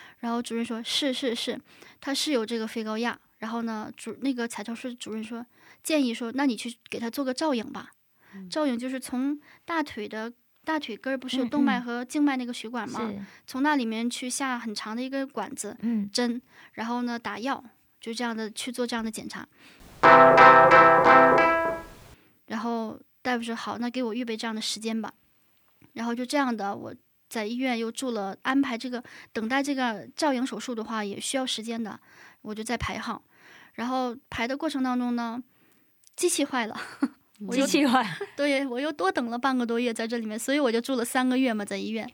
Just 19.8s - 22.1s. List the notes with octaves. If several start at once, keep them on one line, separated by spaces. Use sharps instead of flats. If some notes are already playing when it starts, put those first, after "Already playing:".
C3 E3 C4 E4
C3 E3 C4 E4
C3 E3 C4 E4
C3 E3 C4 E4
E4